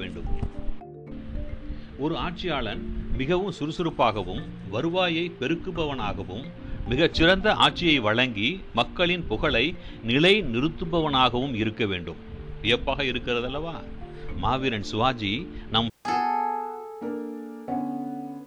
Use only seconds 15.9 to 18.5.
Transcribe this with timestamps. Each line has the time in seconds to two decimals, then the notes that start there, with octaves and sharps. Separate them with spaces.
16.05 B3 F#4 G#4 A4
17.01 A#3 D4 A#4
17.68 D3 B3 C#4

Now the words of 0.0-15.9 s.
வேண்டும். ஒரு ஆட்சியாளன் மிகவும் சுறுசுறுப்பாகவும் வருவாயை பெருக்குபவனாகவும் மிகச்சிறந்த ஆட்சியை வழங்கி மக்களின் புகழை நிலை நிறுத்துபவனாகவும் இருக்க வேண்டும். வியப்பாக இருக்கிறதல்லவா? மாவீரன் சிவாஜி நம்